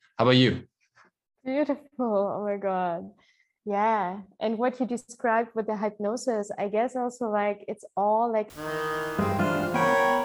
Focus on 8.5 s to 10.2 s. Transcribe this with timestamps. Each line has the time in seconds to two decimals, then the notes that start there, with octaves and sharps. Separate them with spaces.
8.57 D#3 E3 D#5
9.19 G2 G#3 C4
9.39 E3 D4 F4 C5 F6
9.74 B3 A#4 C#5 G5 B5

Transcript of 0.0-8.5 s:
How about you? beautiful oh my god yeah and what you described with the hypnosis i guess also like it's all like